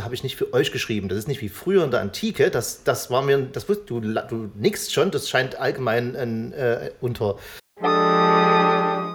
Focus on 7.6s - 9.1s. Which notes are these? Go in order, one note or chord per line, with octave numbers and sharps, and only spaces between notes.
F3 G#3 D4 G4 A4 D#6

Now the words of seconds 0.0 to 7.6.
habe ich nicht für euch geschrieben. Das ist nicht wie früher in der Antike. Das, das war mir, das du, du nix schon, das scheint allgemein äh, unter